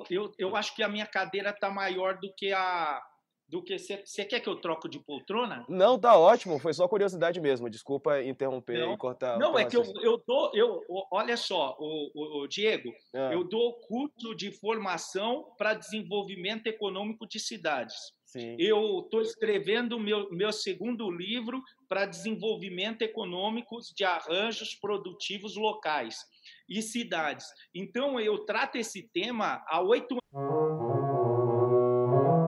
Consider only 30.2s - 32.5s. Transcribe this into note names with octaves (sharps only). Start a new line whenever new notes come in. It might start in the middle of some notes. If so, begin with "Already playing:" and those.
C#3
D#3
A#2
C#3
C#3
B2
A#2
B2
A#2
B2
B2
B2
C#3
E3